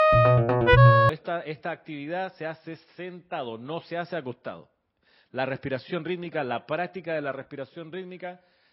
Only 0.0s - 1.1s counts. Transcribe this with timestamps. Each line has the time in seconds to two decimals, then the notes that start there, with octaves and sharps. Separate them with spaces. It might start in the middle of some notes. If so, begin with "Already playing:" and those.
Already playing: D#5
0.12 A#2
0.25 B2
0.37 A#2
0.49 B2
0.61 A#2
0.67 B4
0.73 B2 C#5
0.85 A#2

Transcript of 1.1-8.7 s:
Esta, esta actividad se hace sentado, no se hace acostado. La respiración rítmica, la práctica de la respiración rítmica